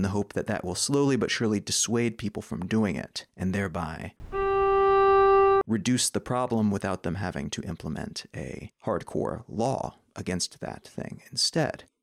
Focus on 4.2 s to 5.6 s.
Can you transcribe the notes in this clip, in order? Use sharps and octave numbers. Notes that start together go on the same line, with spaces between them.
G4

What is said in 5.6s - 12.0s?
reduce the problem without them having to implement a hardcore law against that thing instead.